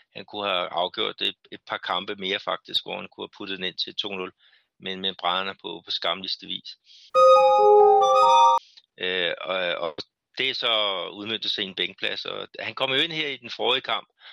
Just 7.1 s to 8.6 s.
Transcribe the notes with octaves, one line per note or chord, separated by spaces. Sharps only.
C5 D#6
G#5
G#4
G5
C5 D6
D#6
A#5
D6